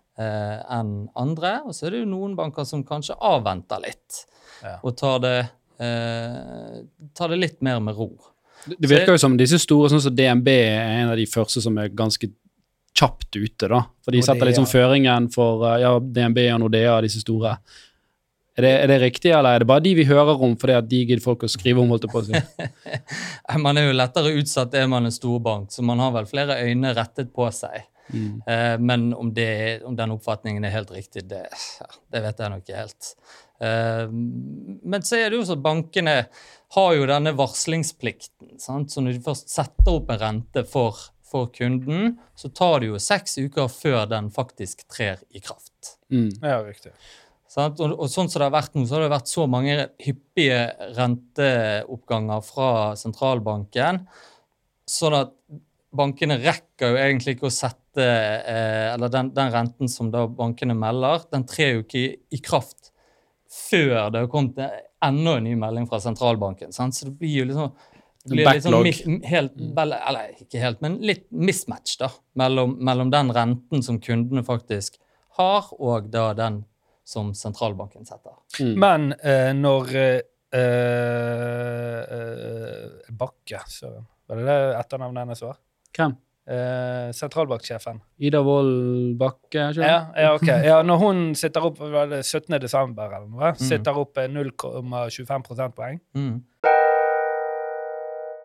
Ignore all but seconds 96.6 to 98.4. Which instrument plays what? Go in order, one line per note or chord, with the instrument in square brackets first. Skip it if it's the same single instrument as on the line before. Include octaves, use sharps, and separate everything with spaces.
[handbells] A#4 B4 D#5 F#5 G5